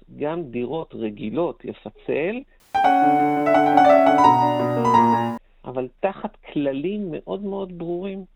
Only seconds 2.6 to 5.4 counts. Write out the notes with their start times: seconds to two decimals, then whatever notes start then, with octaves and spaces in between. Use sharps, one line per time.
2.75 G5
2.84 C#4 F#5
3.02 D3
3.19 D3
3.36 D3
3.46 E5
3.54 D3 F#5
3.66 G5
3.72 C#4
3.77 F#5
3.85 D5
3.89 C#4 E5
4.06 D3 F#5
4.18 B5
4.24 B2 A#5
4.42 D4
4.59 B2
4.77 A#3
4.85 B5
4.94 A#2 A#5
5.12 A#2